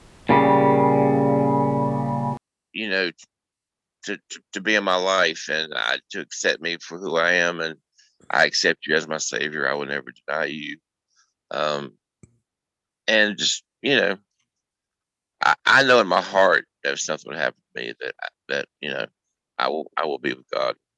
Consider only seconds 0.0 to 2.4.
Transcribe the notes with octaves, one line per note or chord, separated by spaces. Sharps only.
A#2 C#3 G3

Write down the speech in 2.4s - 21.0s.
you know to to, to be in my life and I, to accept me for who i am and i accept you as my savior. I will never deny you. Um and just you know i, I know in my heart if something would happen to me that that you know i will i will be with god